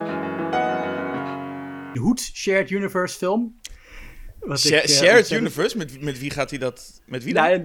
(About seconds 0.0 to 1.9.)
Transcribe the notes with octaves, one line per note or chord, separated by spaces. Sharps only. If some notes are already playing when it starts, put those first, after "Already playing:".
Already playing: E3 G#3
F#2
F#2
E3
B3 D#5 F#5
F#2
F#2
F#2
C#3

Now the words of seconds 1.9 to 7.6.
Hood shared universe film. Wat ik, eh, Shared Universe, met, met wie gaat hij dat? Met wie dan? Nou,